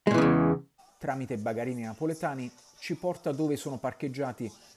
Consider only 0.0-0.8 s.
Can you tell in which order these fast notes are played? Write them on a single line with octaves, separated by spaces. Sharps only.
G#3 A#2 E3 C#3 E2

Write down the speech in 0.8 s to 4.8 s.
tramite bagarini napoletani, ci porta dove sono parcheggiati